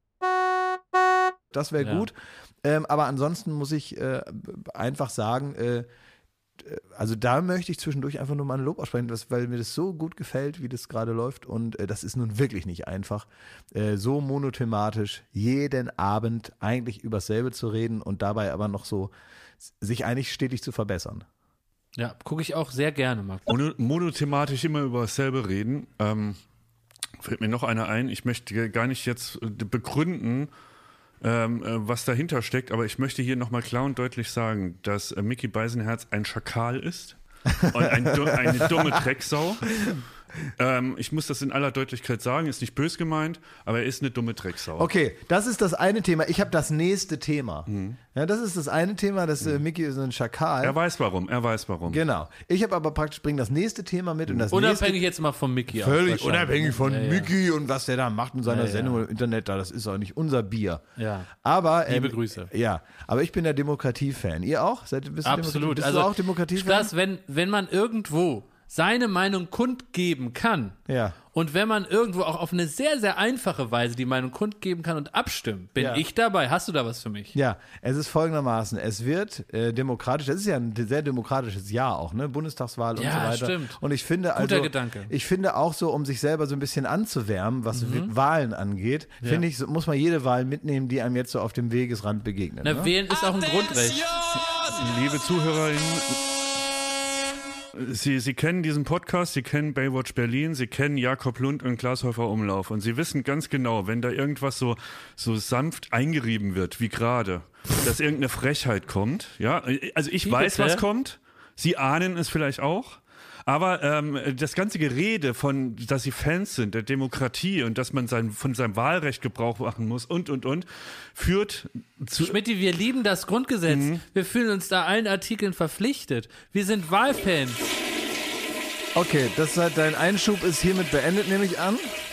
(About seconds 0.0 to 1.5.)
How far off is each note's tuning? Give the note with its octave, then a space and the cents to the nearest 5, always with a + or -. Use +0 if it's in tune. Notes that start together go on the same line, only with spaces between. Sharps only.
F#4 +0
F#4 +5